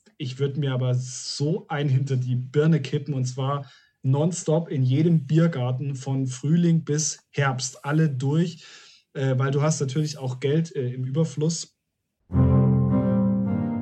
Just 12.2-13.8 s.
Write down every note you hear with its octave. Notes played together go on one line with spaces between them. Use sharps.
F2 C3 G3 C4
A#2 G3 C4
G2 D#3 A#3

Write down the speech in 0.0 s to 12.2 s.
ich würde mir aber so ein hinter die Birne kippen und zwar nonstop in jedem Biergarten von Frühling bis Herbst, alle durch, äh, weil du hast natürlich auch Geld äh, im Überfluss.